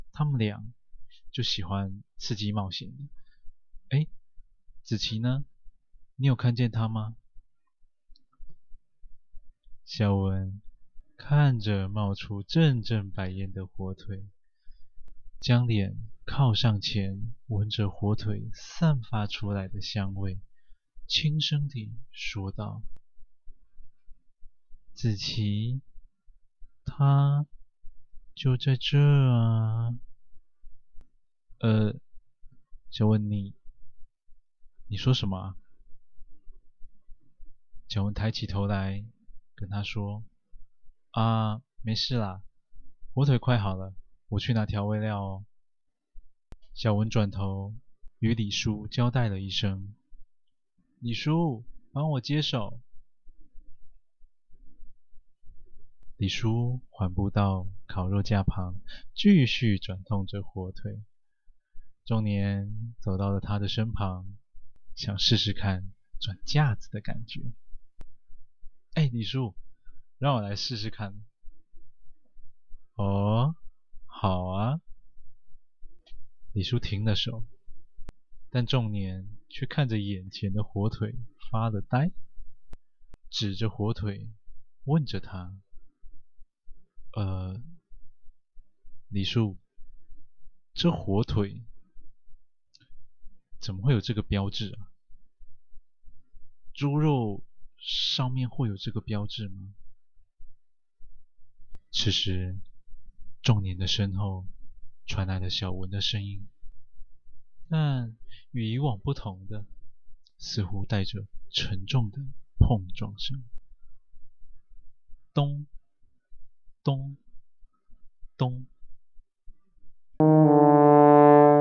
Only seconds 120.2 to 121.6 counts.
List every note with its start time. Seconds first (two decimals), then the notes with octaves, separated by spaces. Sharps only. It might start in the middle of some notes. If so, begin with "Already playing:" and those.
Already playing: D#3
120.45 D3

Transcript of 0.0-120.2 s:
他们俩就喜欢刺激冒险的。哎，子琪呢？你有看见他吗？小文看着冒出阵阵白烟的火腿，将脸靠上前，闻着火腿散发出来的香味，轻声地说道：“子琪，他就在这啊。”呃，小文，你你说什么啊？小文抬起头来。跟他说：“啊，没事啦，火腿快好了，我去拿调味料哦。”小文转头与李叔交代了一声：“李叔，帮我接手。”李叔缓步到烤肉架旁，继续转动着火腿。仲年走到了他的身旁，想试试看转架子的感觉。哎，李叔，让我来试试看。哦，好啊。李叔停了手，但仲年却看着眼前的火腿发了呆，指着火腿问着他：“呃，李叔，这火腿怎么会有这个标志啊？猪肉？”上面会有这个标志吗？此时，仲年的身后传来了小文的声音，但与以往不同的，似乎带着沉重的碰撞声。咚，咚，咚！